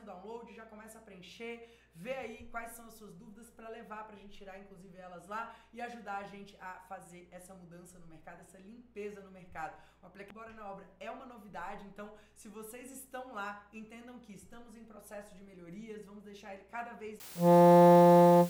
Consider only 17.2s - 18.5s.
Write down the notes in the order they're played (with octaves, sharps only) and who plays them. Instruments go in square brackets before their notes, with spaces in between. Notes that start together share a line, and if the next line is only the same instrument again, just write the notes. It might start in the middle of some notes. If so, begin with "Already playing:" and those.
[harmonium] F3